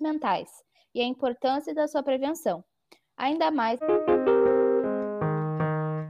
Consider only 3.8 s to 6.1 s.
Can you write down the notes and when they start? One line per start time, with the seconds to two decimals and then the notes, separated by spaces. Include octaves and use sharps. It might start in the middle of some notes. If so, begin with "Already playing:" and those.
Already playing: D#4
3.88 F4 G#4
4.08 C4 F4 G#4
4.27 G4 A#4
4.45 C4
4.84 G#3
5.21 D#3
5.60 D#3